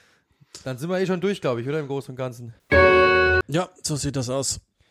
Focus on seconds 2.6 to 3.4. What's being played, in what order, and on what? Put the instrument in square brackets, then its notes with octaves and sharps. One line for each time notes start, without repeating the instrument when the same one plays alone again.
[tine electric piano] E2 G#6 C#7 [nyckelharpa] F#4 [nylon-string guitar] A#4 C5 C#5